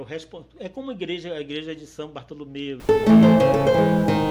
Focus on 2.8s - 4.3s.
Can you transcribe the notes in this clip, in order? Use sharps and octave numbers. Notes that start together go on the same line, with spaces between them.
A4
E3 A3 A4
C5
C#3 C5
A4
C5
E3 G#3
D#3